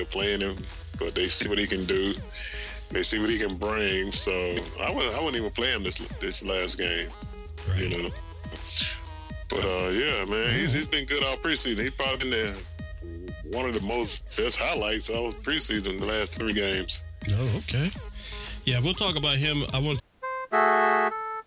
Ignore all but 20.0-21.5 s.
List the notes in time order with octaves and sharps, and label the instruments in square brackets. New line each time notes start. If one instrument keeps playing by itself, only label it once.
[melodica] C5
A3 F#4 G#4 E5
A4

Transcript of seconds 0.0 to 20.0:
playing him, but they see what he can do. They see what he can bring. So I wouldn't, I wouldn't even play him this this last game. Right. You know. But uh, yeah, man, he's, he's been good all preseason. He probably been the one of the most best highlights of preseason the last three games. Oh, okay. Yeah, we'll talk about him. I want